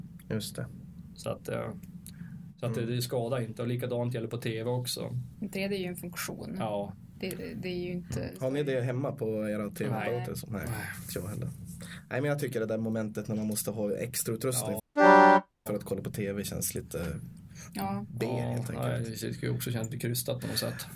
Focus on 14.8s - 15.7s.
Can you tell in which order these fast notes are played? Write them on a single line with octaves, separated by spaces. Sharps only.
D4 G4 F#3 G3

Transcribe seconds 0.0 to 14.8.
Just det. Så att, eh, så att Mm. det, det skadar inte. Och likadant gäller på TV också. 3D är ju en funktion. Ja, Det, det, är ju inte... Har ni det hemma på era tv-apparater? Nej. så? Nej, inte jag heller. Nej men jag tycker det där momentet när man måste ha extra utrustning Ja.